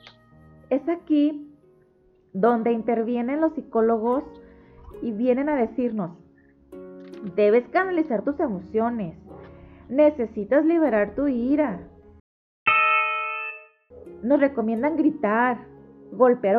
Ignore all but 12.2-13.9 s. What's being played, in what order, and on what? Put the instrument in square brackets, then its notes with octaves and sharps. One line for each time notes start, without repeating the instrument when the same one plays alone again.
[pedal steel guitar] A4 D#5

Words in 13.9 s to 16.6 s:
Nos recomiendan gritar, golpear